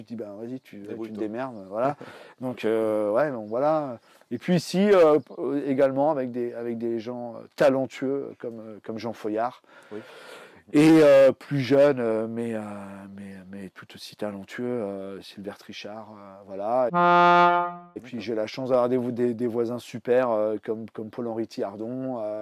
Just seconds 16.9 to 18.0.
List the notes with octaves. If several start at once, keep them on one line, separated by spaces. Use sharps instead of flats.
F3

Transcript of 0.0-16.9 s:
Je dis ben vas-y tu tu te démerdes, voilà. Donc euh, ouais, bon voilà. Et puis ici euh, également avec des avec des gens euh, talentueux comme euh, comme Jean Foyard. Oui. Et euh, plus jeune, euh, mais, euh, mais, mais tout aussi talentueux, Sylvère Trichard, voilà.